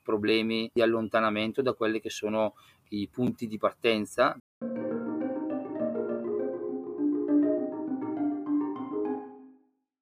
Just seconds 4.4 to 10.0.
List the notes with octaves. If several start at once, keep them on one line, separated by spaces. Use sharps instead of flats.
A#3 C5
D#4 G4 C5
A#3 A#4
D#4 G4
C4 C5
D#4 G4
C4 D5
D#4 G4
D#5
A#3 D5
F4 G#4 A#4
A#3 D5
F4 G#4
C4 C5
F4 G#4
C4
F4 G#4
D4
F4 G#4
D4 D5
F4 G#4 D#5
C4
D#4 G4
C4
D#4 G4
D4 F5
G4
D4 C6
G4 A#5
C4 C6
D#4 G#4
C4 G#5